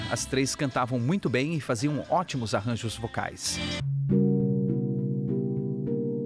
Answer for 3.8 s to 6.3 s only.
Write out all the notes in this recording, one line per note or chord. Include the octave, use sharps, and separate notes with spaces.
C#3
G3 C#4 F#4 A#4
B2
G3 B3 E4
C#3
G3 B3 E4 G4
D3
A#3 D4 A#4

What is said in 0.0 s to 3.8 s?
As três cantavam muito bem e faziam ótimos arranjos vocais.